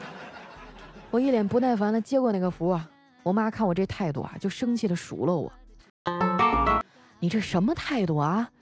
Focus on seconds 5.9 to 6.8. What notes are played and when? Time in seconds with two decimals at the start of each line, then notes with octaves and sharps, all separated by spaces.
6.07 F3
6.21 F#3 A4
6.39 A#3 F#4 G4 A4 D6
6.53 A#1 C#3 D6
6.66 A2 G#3 E5 C#6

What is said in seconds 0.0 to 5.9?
我一脸不耐烦的接过那个符啊，我妈看我这态度啊，就生气的数落我